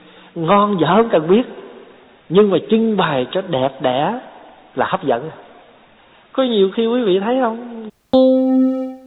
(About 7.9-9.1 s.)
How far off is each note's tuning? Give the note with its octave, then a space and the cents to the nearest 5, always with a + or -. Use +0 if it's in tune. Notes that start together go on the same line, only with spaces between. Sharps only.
C4 -10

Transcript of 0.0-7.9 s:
Ngon dở không cần biết nhưng mà trưng bày cho đẹp đẽ là hấp dẫn. Có nhiều khi quý vị thấy không?